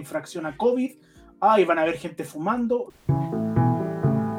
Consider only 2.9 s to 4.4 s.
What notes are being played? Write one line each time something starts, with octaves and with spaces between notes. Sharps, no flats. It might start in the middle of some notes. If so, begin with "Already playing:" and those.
C#3 E3
A2
B2 E3
G3
A2 C#3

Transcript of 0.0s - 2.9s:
infracción a COVID, ahí van a haber gente fumando